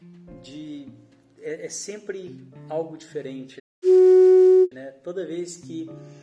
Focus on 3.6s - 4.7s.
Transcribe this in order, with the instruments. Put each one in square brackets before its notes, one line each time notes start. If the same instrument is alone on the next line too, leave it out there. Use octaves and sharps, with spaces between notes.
[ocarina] F#4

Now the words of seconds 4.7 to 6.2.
Né? Toda vez que